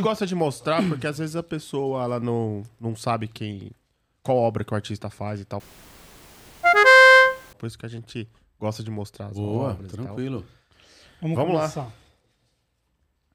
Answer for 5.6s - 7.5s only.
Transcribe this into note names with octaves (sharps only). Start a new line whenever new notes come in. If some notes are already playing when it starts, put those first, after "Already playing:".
F5
G#4
C5